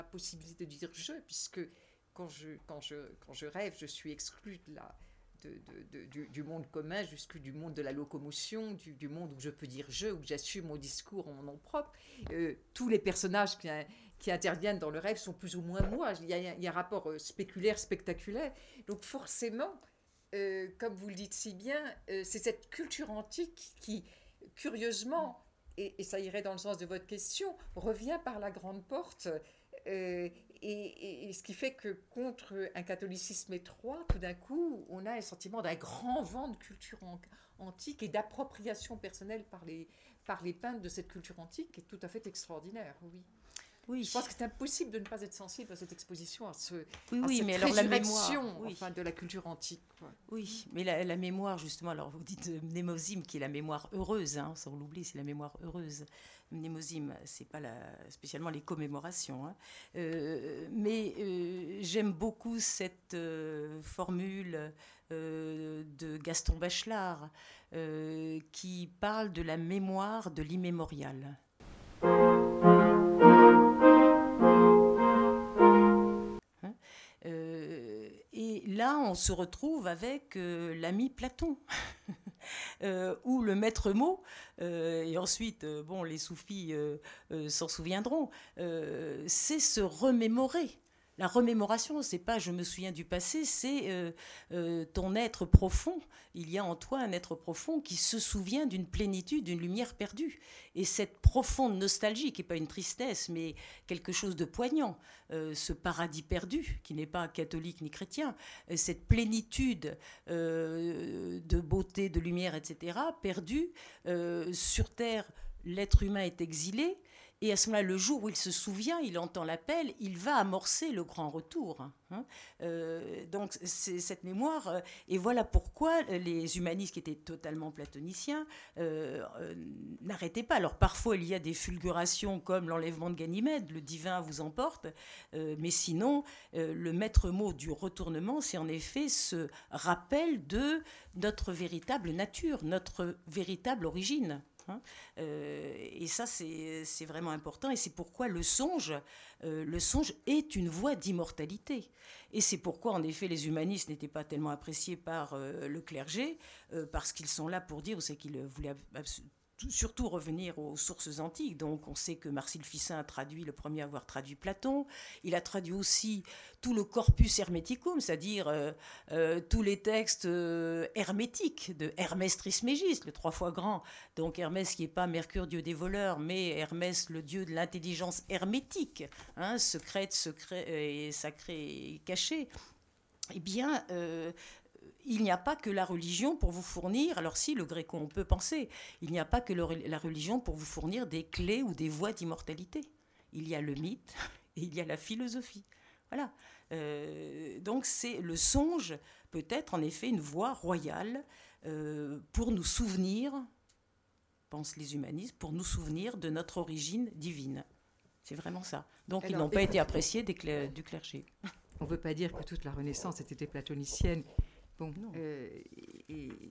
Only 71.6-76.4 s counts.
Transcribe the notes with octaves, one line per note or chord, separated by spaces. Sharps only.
F3 A#3 G#4 C5
F3 G#3 F4
F3 A#3 D#4 A#4
C4 D#4 C5
F3 A#3 G#4 C5
A#3 G#4 C5
G#3 F4 A#4